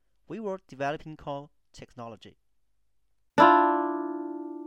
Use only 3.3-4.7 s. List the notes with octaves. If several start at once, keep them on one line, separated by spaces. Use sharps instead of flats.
D4 E4 F4